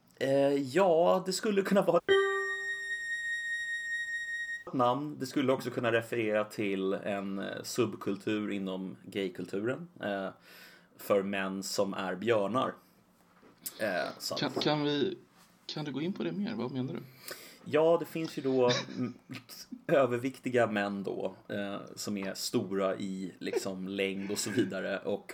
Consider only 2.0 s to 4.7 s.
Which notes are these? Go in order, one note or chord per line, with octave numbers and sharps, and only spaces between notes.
G4 A#6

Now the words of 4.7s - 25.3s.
ett namn. Det skulle också kunna referera till en eh, subkultur inom gaykulturen. Eh, för män som är björnar. Eh, Kan, kan vi kan du gå in på det mer? Vad menar du? Ja, det finns ju då överviktiga män då eh, som är stora i liksom längd och så vidare och